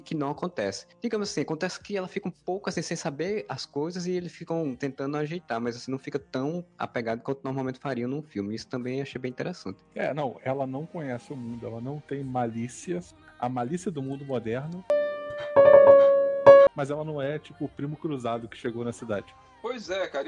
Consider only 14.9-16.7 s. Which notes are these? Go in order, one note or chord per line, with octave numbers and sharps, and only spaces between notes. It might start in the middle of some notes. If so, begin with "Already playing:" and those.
Already playing: D5
C#5
D5
C#5
C#5
C#5